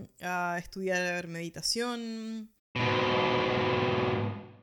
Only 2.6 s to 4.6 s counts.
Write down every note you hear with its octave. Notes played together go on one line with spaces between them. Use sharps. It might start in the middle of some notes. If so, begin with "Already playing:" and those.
G#2 B2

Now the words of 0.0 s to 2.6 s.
a estudiar meditación,